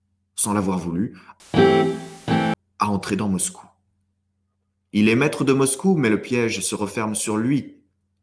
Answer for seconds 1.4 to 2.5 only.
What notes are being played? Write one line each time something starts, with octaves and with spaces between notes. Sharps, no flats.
E3 A3 C4 G4
E3 A3 C4 G4